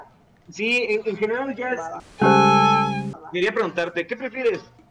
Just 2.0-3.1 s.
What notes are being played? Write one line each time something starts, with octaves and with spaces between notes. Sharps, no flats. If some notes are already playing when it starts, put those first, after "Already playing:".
C#3 G3 G#3 C#4 G4 A4 C5 G#5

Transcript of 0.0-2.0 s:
Sí, en, en general ya es-